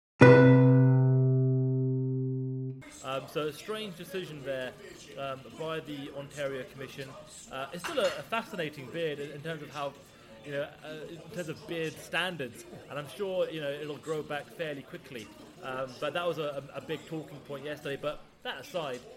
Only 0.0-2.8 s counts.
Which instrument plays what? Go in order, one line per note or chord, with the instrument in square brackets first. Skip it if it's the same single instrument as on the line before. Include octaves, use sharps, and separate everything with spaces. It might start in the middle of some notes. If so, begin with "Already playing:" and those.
[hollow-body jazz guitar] C3 B4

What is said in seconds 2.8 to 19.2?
Um, so a strange decision there um, by the Ontario Commission. Uh, it's still a, a fascinating beard in, in terms of how. You know, uh, in terms of beard standards, and I'm sure you know it'll grow back fairly quickly. Um, but that was a, a big talking point yesterday. But that aside,